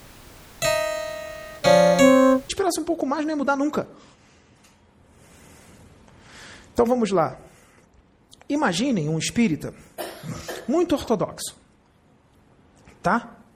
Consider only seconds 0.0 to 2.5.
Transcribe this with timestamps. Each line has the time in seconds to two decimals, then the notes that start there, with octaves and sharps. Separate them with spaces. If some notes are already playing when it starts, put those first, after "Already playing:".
0.62 D#4 E5
1.64 F3 C#4 D5
1.99 C4 C#5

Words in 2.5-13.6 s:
esperasse um pouco mais, não ia mudar nunca. Então vamos lá. Imaginem um espírita muito ortodoxo. Tá?